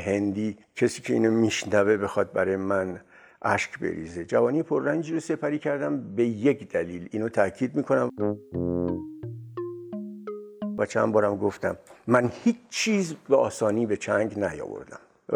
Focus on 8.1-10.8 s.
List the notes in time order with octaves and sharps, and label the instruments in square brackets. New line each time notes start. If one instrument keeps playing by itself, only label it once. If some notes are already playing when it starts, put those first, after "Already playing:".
Already playing: [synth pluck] C4
[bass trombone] G#2 [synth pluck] G#4
[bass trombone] F2 [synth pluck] C3
[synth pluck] D#4
A#2
F4
G#3
G#4
G#3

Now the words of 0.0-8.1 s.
هندی کسی که اینو میشنوه بخواد برای من اشک بریزه. جوانی پررنجی رو سپری کردم به یک دلیل. اینو تاکید می‌کنم